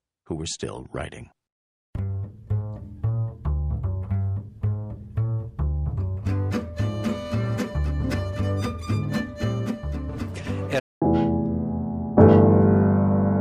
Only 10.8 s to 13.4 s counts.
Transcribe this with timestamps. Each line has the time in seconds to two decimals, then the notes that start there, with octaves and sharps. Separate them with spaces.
11.02 F1 E2 E3
12.17 G1 G2 E3 A3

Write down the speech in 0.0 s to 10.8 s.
who were still writing. Er